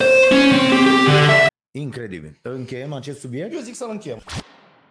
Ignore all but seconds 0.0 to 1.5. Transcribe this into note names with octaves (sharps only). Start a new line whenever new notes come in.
C5
C#4
C4
G4
G4
D3
E5